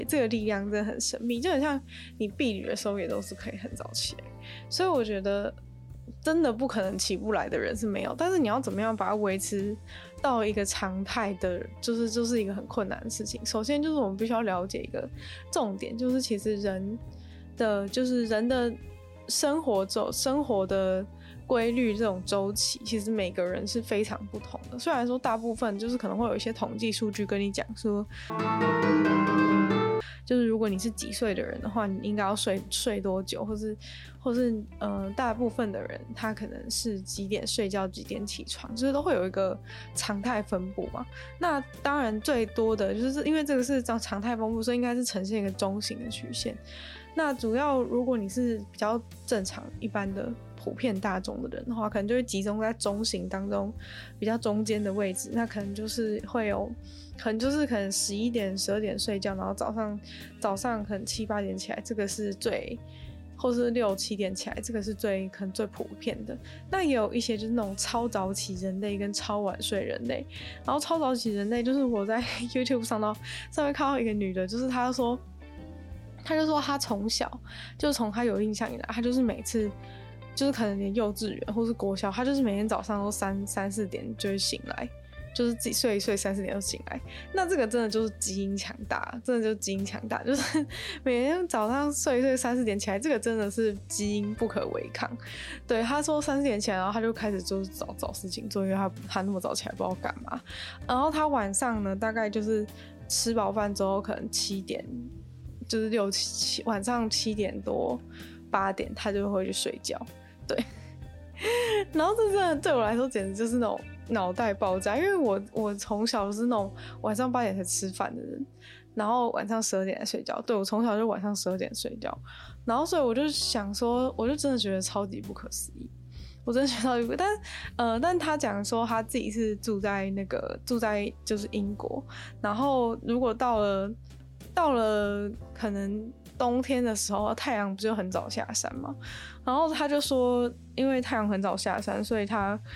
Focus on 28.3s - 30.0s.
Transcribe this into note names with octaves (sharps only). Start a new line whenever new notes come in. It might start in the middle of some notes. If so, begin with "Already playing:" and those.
Already playing: E3 A3
A2 A4
E3 A3 A#4
G#2 B4
E3 G3 C5
G#2 C5
C5
E3 G3
A#2 A4